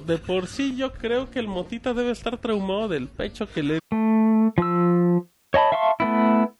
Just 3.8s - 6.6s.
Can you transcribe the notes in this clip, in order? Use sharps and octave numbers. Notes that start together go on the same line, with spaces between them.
A3
F3 E6
C#5 D#5 A5 B5
E5 F5 A5 C6 C#6
A3 B3 E4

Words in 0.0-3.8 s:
De por sí yo creo que el motita debe estar traumado del pecho que le